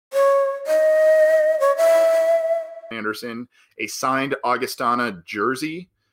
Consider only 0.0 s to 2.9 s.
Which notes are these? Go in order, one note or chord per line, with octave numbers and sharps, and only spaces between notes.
C#5
D#5
C#5
E5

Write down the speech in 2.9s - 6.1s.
Anderson, a signed Augustana jersey